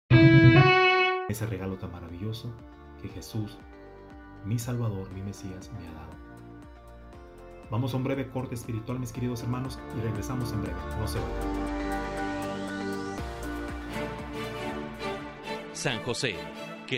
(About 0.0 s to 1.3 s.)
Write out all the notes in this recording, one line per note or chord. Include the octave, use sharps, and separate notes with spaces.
B2 E4
C#3
C#3
B2
C#3 F#4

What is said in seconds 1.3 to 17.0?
ese regalo tan maravilloso que Jesús, mi Salvador, mi Mesías, me ha dado. Vamos a un breve corte espiritual, mis queridos hermanos, y regresamos en breve. No se vayan. San José, que